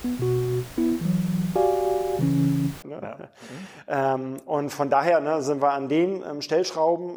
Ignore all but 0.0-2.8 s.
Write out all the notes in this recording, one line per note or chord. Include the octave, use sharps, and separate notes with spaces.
B3
B2 F#4
B3 E4
E3 F#3
F#4 G4 D5 F5 G#5
C#3 E3 C#4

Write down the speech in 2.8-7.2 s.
Ne? Ja. Ähm, und von daher ne, sind wir an den ähm, Stellschrauben.